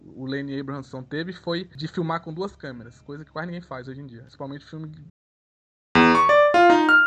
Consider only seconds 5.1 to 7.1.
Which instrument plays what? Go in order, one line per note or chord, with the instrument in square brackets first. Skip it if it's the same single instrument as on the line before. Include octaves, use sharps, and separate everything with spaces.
[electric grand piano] E2
C#6
D5
F4
D#4
F6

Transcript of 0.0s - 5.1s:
o Lane Abrahamson teve foi de filmar com duas câmeras, coisa que quase ninguém faz hoje em dia. Principalmente filme,